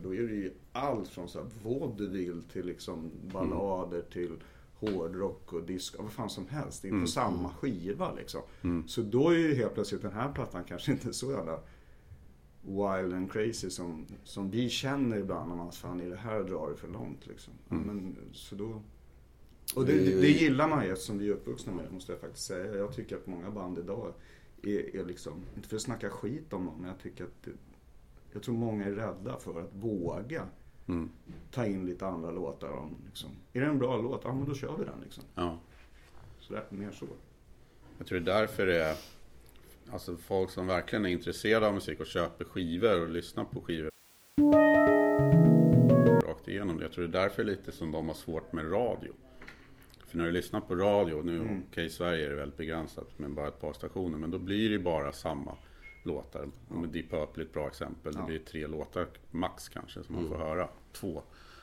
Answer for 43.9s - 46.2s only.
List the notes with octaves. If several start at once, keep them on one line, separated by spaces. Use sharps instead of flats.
D4
D#5
E5
G#4
C#3
E3
A#3
B2
C#5
A#4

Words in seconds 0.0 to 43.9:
Då är det ju allt från så här vaudeville till liksom ballader till hårdrock och disco, vad fan som helst. In på samma skiva liksom. Så då är ju helt plötsligt den här plattan kanske inte så jävla wild and crazy som, som vi känner ibland när man fan i det här drar det för långt liksom. Ja, Men, så då... Och det, det, det gillar man ju eftersom vi är uppvuxna med det måste jag faktiskt säga. Jag tycker att många band idag är, är liksom, inte för att snacka skit om dem, men jag tycker att jag tror många är rädda för att våga Mm. ta in lite andra låtar. Om, liksom. Är det en bra låt? Ja, men då kör vi den liksom. Ja. Så där, mer så. Jag tror det är därför det är Alltså folk som verkligen är intresserade av musik och köper skivor och lyssnar på skivor